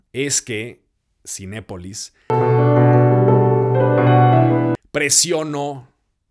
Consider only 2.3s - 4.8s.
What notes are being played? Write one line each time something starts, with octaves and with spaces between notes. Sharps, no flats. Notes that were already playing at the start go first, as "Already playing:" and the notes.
Already playing: B2 A4
B2
D4
B2
B2
G3
B2 A4
G3
B2
C5
D4 B4
B2
F#5
D4
E3 E5
B3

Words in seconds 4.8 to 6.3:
presionó,